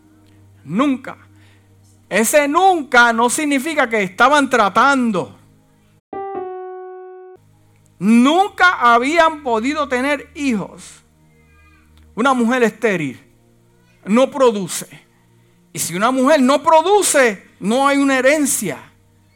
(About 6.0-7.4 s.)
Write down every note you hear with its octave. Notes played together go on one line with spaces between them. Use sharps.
G4
F#4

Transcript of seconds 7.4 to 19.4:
Nunca habían podido tener hijos. Una mujer estéril no produce. Y si una mujer no produce, no hay una herencia.